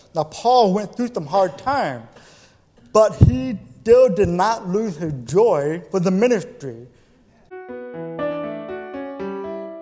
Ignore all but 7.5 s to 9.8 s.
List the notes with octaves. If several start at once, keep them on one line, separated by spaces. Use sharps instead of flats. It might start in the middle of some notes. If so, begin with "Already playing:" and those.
Already playing: F#4
B3
E3
D4 D5
A3
F#4
C#4
G3
E4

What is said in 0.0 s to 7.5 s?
Now, Paul went through some hard times, but he still did not lose his joy for the ministry.